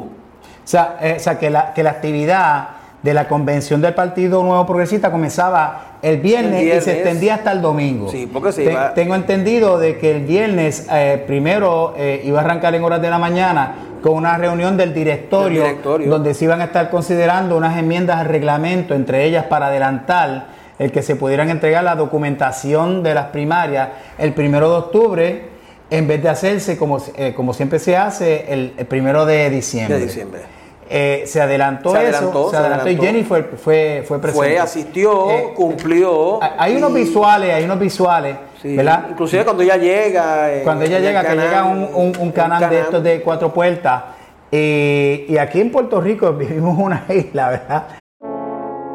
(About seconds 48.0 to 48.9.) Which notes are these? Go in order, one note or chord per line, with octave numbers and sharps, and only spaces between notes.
F2 C#3 F3 A3 C#4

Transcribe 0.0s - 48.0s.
O sea, o sea que, la, que la actividad de la convención del Partido Nuevo Progresista comenzaba el viernes, y se extendía hasta el domingo. Sí, porque sí. Tengo entendido de que el viernes eh, primero eh, iba a arrancar en horas de la mañana con una reunión del directorio, donde se iban a estar considerando unas enmiendas al reglamento, entre ellas para adelantar el que se pudieran entregar la documentación de las primarias el primero de octubre, en vez de hacerse como, eh, como siempre se hace el, primero de diciembre. De diciembre. Eh, se adelantó eso, se, adelantó, y Jenny fue, fue, fue presente. Fue, asistió, eh, cumplió. Hay unos visuales, hay unos visuales, ¿verdad? Inclusive cuando ella llega. cuando ella llega, que llega un, un, canal, de estos de cuatro puertas. y aquí en Puerto Rico vivimos una isla, ¿verdad?